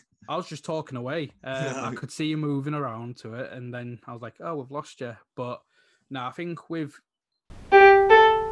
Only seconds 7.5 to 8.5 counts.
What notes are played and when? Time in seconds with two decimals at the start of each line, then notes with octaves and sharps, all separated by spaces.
7.72 G4
8.09 A4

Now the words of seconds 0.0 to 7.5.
I was just talking away. No. I could see you moving around to it, and then I was like, "Oh, we've lost you." But no, I think with